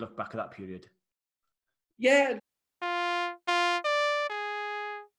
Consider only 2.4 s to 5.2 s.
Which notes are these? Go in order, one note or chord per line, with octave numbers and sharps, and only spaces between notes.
F4
F4
D5
G#4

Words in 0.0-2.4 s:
you look back at that period? Yeah,